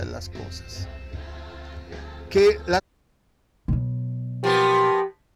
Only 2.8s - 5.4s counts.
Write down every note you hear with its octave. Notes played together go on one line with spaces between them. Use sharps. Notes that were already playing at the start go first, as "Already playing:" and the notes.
B2 F#3
F3 A#3 B3 G4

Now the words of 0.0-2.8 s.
de las cosas que la